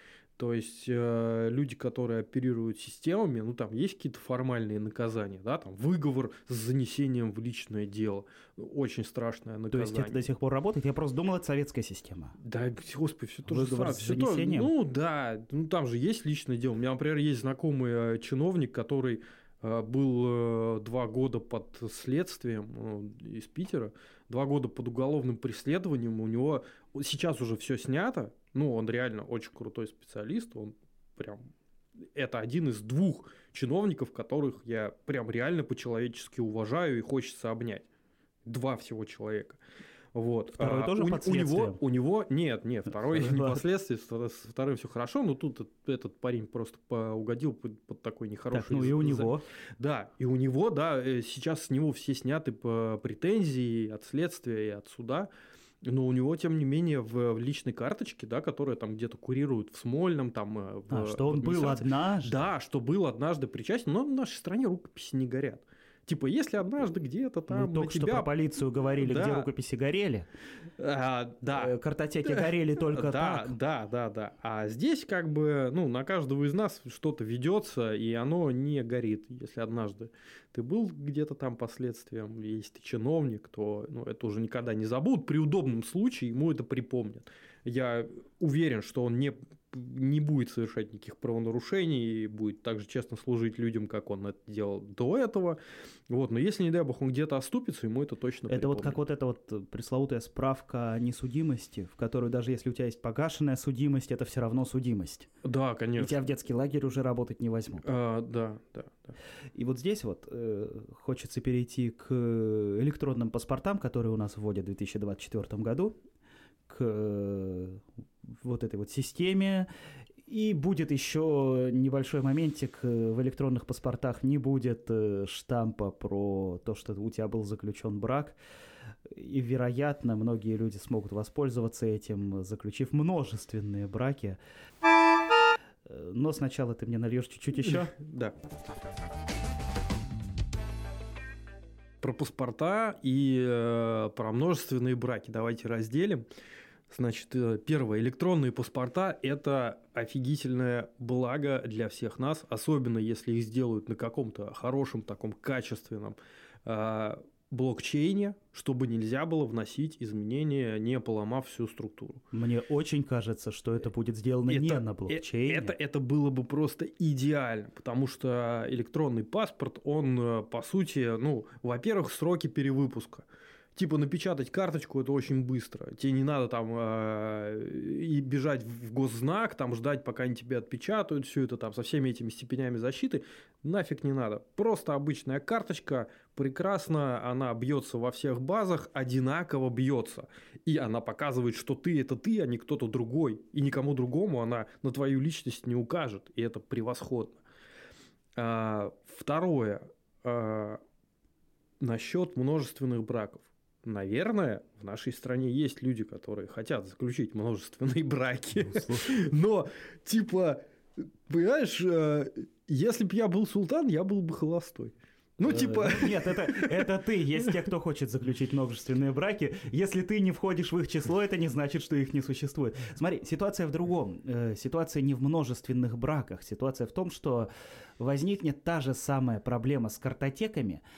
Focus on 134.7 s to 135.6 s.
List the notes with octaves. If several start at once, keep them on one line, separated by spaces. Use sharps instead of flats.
E4 A5 D6
A#4 A5 D#6 F6